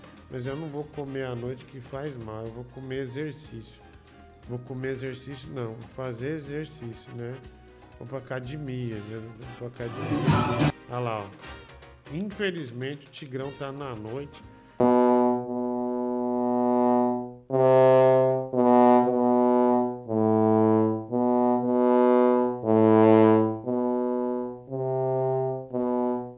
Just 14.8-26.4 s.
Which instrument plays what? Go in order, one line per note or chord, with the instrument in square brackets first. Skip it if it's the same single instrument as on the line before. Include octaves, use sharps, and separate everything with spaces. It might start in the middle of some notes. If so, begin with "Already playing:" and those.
Already playing: [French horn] B2
B2
C3
B2
B2
A2
B2
B2
A2
B2
C3
B2